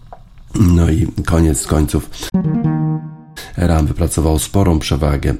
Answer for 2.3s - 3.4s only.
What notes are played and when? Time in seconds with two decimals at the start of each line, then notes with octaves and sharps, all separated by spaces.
2.34 F#3
2.44 D#3
2.54 A#3
2.64 D#3